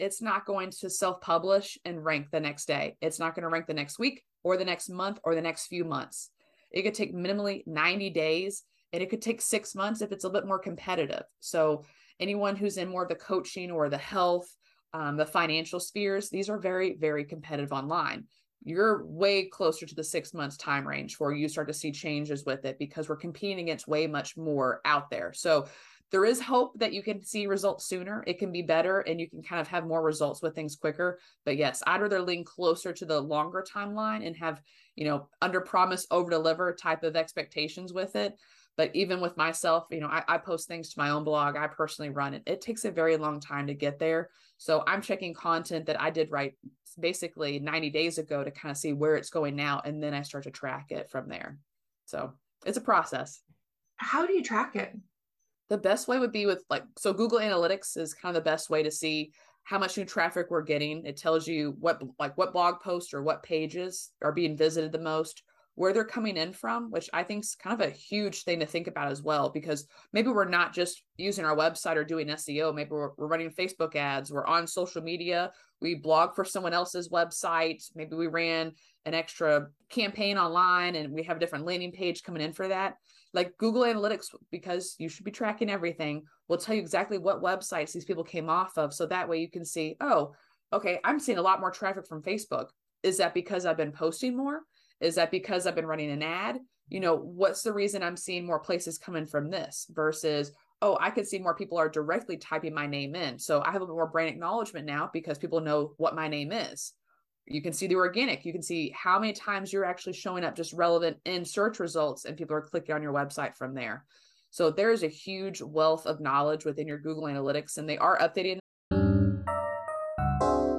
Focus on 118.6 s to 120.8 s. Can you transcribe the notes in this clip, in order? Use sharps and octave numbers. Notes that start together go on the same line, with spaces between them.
F2 G#2 G3 C#4 D4
D5 E5 A#5
D#5
C#2 G2 F#5 E6
C4 D4 F#4 G#4 C5 E5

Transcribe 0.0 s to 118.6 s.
It's not going to self publish and rank the next day. It's not going to rank the next week or the next month or the next few months. It could take minimally 90 days and it could take six months if it's a bit more competitive. So, anyone who's in more of the coaching or the health, um, the financial spheres, these are very, very competitive online. You're way closer to the six months time range where you start to see changes with it because we're competing against way much more out there. So, there is hope that you can see results sooner. It can be better and you can kind of have more results with things quicker. But yes, I'd rather lean closer to the longer timeline and have, you know, under promise, over deliver type of expectations with it. But even with myself, you know, I, I post things to my own blog. I personally run it. It takes a very long time to get there. So I'm checking content that I did write basically 90 days ago to kind of see where it's going now. And then I start to track it from there. So it's a process. How do you track it? The best way would be with like so google analytics is kind of the best way to see how much new traffic we're getting. It tells you what like what blog posts or what pages are being visited the most where they're coming in from, which I think is kind of a huge thing to think about as well, because maybe we're not just using our website or doing SEO. Maybe we're, we're running Facebook ads, we're on social media, we blog for someone else's website. Maybe we ran an extra campaign online and we have a different landing page coming in for that. Like Google Analytics, because you should be tracking everything, will tell you exactly what websites these people came off of. So that way you can see, oh, okay, I'm seeing a lot more traffic from Facebook. Is that because I've been posting more? Is that because I've been running an ad? You know, what's the reason I'm seeing more places coming from this versus, oh, I could see more people are directly typing my name in. So I have a more brand acknowledgement now because people know what my name is. You can see the organic. You can see how many times you're actually showing up just relevant in search results and people are clicking on your website from there. So there's a huge wealth of knowledge within your Google Analytics, and they are updating